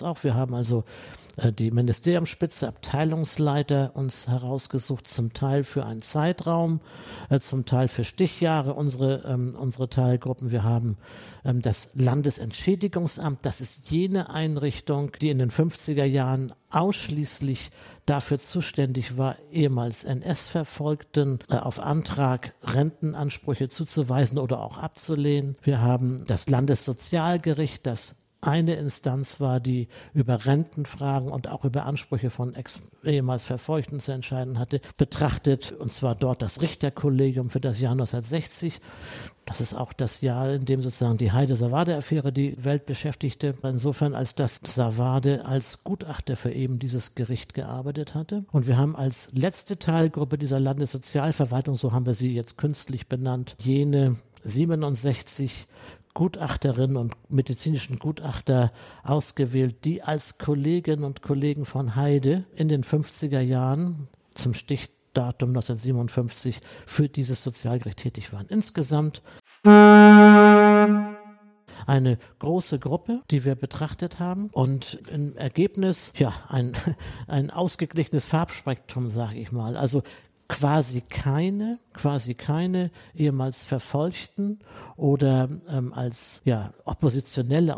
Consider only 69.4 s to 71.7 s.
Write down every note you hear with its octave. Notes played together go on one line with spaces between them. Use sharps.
G#3